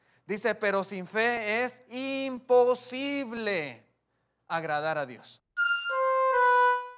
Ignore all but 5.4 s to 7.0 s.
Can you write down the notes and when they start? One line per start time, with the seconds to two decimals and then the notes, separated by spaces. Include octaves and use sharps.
5.58 F6
5.91 C5
6.33 B4